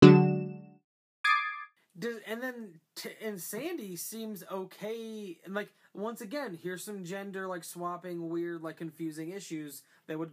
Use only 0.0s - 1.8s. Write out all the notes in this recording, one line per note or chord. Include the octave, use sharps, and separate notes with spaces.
D3 F#3 G#3 D4 F#4 E7
D6 D#6 G#6 A6 C7 D7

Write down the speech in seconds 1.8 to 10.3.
and then t- and Sandy seems okay. And like once again, here's some gender like swapping, weird like confusing issues that would